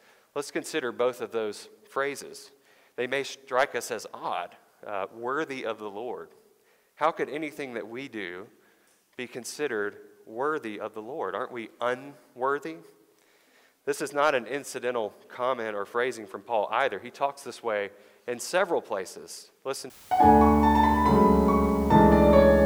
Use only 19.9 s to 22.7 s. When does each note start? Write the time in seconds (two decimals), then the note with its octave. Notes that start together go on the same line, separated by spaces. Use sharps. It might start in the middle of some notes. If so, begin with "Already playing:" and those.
20.11 F#5
20.20 D2 D3 A3 D4 G#5
20.41 C#6
20.63 A5
20.75 A5
20.83 B5
21.05 C#2 C#3 F#3 A3 B5
21.48 C#6
21.90 C#2 C#3 E3 A3 D4 A5
22.12 D5
22.33 C#5